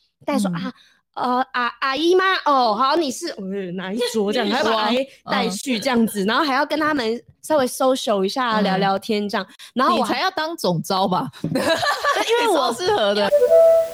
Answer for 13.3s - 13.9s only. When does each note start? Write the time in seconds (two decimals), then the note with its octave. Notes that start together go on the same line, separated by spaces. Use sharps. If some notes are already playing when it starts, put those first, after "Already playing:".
13.31 D5
13.40 B4
13.49 E5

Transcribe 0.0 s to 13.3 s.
带说、嗯啊。呃，阿阿姨吗？哦，好，你是呃 哪一桌这样， 还要把阿姨嗯带去这样子，然后还要跟他们稍微 social 一下，嗯聊聊天这样。然后你我还才要当总招吧？因为我适合的但。